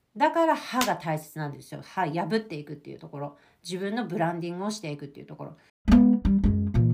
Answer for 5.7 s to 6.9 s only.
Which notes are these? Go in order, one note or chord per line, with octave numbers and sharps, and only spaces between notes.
G#3 B3
G3
F#2 G#3
A#2 E3